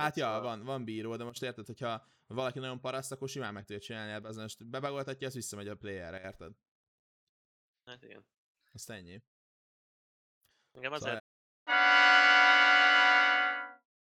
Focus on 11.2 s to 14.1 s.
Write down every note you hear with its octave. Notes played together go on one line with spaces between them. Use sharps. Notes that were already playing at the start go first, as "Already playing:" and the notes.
B3 C#4 D4 F5 F#5 B5